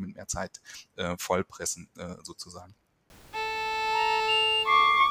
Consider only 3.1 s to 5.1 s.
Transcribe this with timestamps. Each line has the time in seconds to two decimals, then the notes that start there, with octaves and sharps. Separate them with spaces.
3.34 A4
3.93 A#5
4.28 F7
4.67 C#6 D6 C7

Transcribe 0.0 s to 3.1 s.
mit mehr Zeit äh, vollpressen, äh, sozusagen.